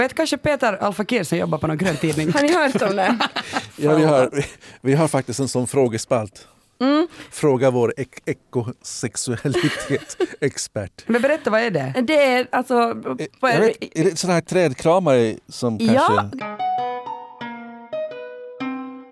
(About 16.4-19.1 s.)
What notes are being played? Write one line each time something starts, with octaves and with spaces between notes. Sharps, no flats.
G#3
F#5
B3
A#5
A#3
D#5
B4
C4